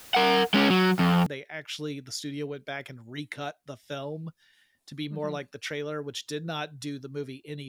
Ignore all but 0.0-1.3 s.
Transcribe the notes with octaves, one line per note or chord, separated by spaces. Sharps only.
A#4 F#5
G#3 C#4
F#3
F2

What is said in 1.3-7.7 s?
they actually the studio went back and recut the film to be more mm-hmm. like the trailer which did not do the movie any